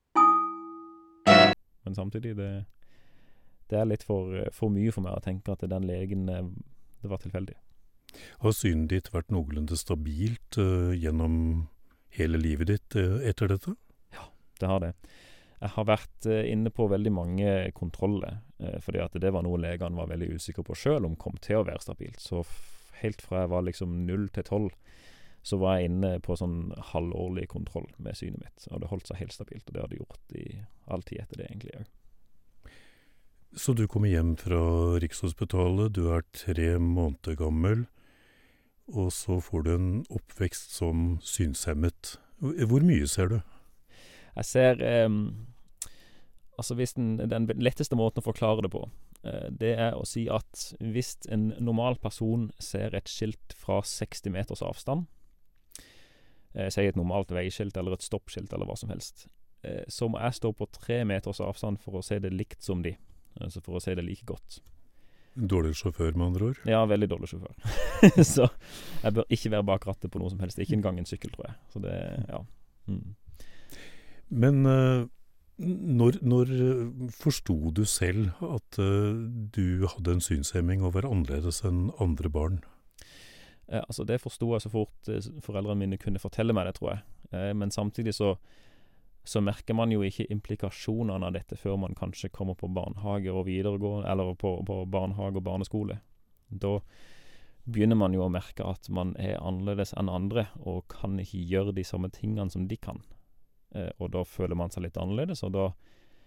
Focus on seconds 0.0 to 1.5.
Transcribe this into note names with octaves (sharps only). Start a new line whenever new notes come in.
E4 G#5 D#6
G#2 F#3 B4 E5 F5 E6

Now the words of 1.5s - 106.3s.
Men samtidig, det, det er litt for, for mye for meg å tenke at den legen Det var tilfeldig. Har synet ditt vært noenlunde stabilt uh, gjennom hele livet ditt uh, etter dette? Ja, Det har det. Jeg har vært uh, inne på veldig mange kontroller, fordi at det var noe legene var veldig usikre på sjøl om kom til å være stabilt. Så helt fra jeg var liksom null til tolv, så var jeg inne på sånn halvårlig kontroll med synet mitt. Og det holdt seg helt stabilt, og det hadde gjort i all tid etter det, egentlig òg. Så du kommer hjem fra Rikshospitalet, du er tre måneder gammel, og så får du en oppvekst som synshemmet. Hvor mye ser du? Jeg ser um, Altså, hvis den, den letteste måten å forklare det på, det er å si at hvis en normal person ser et skilt fra 60 meters avstand, eh, si et normalt veiskilt eller et stoppskilt eller hva som helst, eh, så må jeg stå på tre meters avstand for å se det likt som de. Altså for å se det like godt. Dårlig sjåfør, med andre ord? Ja, veldig dårlig sjåfør. så jeg bør ikke være bak rattet på noe som helst. Ikke engang en sykkel, tror jeg. Så det, ja. Mm. Men uh, når, når forsto du selv at uh, du hadde en synshemming og var annerledes enn andre barn? Eh, altså Det forsto jeg så fort eh, foreldrene mine kunne fortelle meg det, tror jeg. Eh, men samtidig så så merker man jo ikke implikasjonene av dette før man kanskje kommer på barnehage og videregående, eller på, på barnehage og barneskole. Da begynner man jo å merke at man er annerledes enn andre, og kan ikke gjøre de samme tingene som de kan. Eh, og da føler man seg litt annerledes, og da